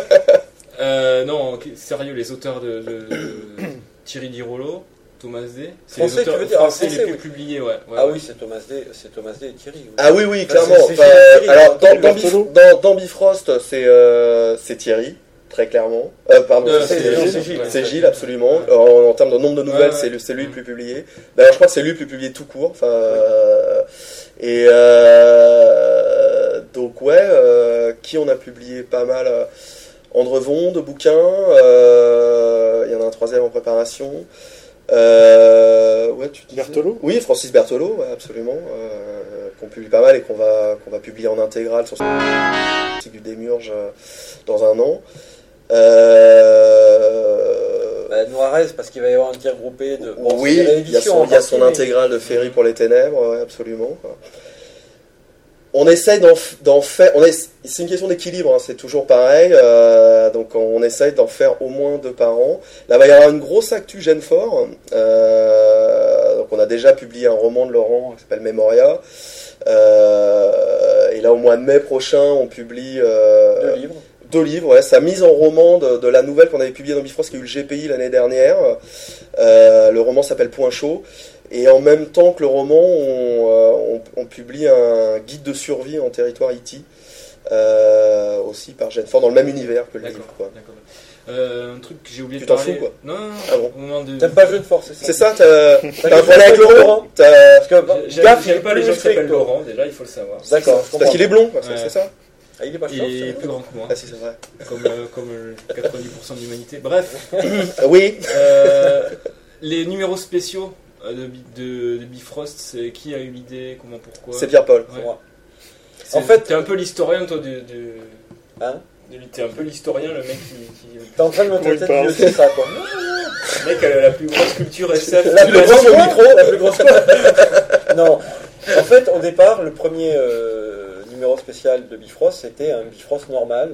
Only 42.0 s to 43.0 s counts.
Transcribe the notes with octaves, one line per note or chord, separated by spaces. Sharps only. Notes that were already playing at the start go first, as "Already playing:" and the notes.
Already playing: F#2 C#3 G#3 C#4
E4 G#4
D#4 F#4